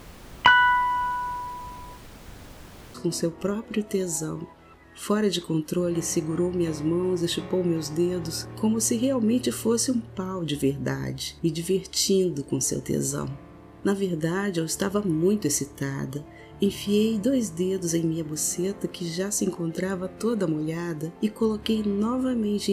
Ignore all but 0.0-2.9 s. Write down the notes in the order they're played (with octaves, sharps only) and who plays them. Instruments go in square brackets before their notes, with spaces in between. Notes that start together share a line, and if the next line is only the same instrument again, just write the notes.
[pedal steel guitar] B5 F#6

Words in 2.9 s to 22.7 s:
com seu próprio tesão. Fora de controle, segurou minhas mãos e chupou meus dedos como se realmente fosse um pau de verdade, me divertindo com seu tesão. Na verdade, eu estava muito excitada Enfiei dois dedos em minha buceta, que já se encontrava toda molhada, e coloquei novamente